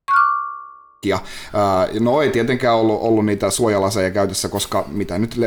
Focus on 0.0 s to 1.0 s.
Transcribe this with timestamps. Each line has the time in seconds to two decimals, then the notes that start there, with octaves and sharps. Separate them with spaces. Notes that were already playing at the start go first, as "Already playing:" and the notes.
0.08 C#6
0.11 F#6
0.14 F6
0.16 D6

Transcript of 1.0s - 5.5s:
Ja, ää, no ei tietenkään ollut, ollut niitä suojalaseja käytössä, koska mitä nyt